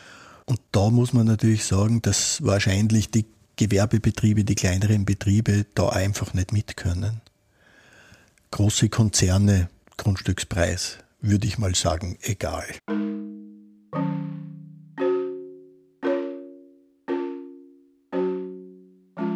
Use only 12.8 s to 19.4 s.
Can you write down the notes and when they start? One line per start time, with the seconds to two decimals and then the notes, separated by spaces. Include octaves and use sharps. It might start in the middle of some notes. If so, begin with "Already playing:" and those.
12.88 G#3 D#4 A#4
13.93 D#3 F#3 C#4
14.98 C#4 F#4 C5
16.03 C#4 F4 A#4 C#5
17.08 C#4 F4 A#4
18.13 F#3 C#4 F#4 C5
19.17 F3 G#3 C#4 F4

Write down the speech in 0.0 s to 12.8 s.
Und da muss man natürlich sagen, dass wahrscheinlich die Gewerbebetriebe, die kleineren Betriebe da einfach nicht mit können. Große Konzerne, Grundstückspreis, würde ich mal sagen, egal.